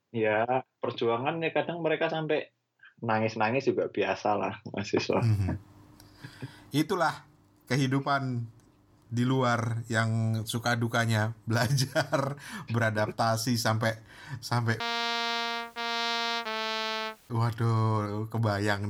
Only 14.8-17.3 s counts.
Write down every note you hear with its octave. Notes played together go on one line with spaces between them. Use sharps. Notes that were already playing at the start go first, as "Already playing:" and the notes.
Already playing: A#3
A#3
A3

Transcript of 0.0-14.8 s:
ya perjuangan ya kadang mereka sampai nangis-nangis juga biasa lah mahasiswa. Mhm. Itulah kehidupan di luar yang suka dukanya belajar beradaptasi sampai sampai